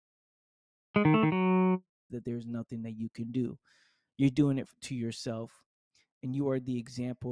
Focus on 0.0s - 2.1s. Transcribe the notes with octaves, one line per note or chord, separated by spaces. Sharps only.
G#3
D#3
A3
D#3
F#3